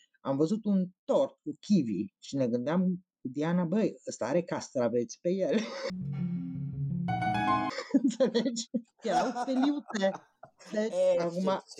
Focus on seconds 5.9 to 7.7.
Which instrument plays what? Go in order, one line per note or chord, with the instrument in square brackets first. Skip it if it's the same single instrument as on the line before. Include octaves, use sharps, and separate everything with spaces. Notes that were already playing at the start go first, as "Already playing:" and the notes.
Already playing: [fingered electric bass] F#3
C#3
F3
C4
C#3
C#3
F3
[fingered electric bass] A#2 [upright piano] F#5
[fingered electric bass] G#3 [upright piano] F#5
[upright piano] G#5
[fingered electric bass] C4 [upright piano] C6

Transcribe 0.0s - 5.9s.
am văzut un tort cu kiwi și ne gândeam cu Diana, băi, ăsta are castraveți pe el.